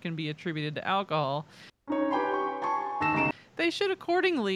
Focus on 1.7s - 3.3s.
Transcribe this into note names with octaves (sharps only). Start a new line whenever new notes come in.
C#4 D#4 C#5
G4 B4 G5 G#5 B5 C6
C#6
G#5 A5 C6 C#6
D#2 A5 E6 A#6 E7
B1 C#3 A#5 D7 E7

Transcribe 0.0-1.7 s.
can be attributed to alcohol.